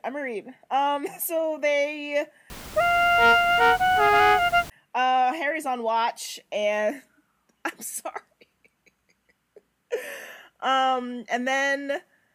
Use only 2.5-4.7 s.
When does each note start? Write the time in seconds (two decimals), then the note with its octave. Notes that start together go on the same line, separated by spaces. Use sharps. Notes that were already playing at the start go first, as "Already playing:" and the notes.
2.76 D#5
2.80 F5
3.20 A#4
3.59 A#4 F#5
3.79 F#5
3.99 G#4 F5
4.12 F5
4.20 F#5
4.38 F5
4.52 F5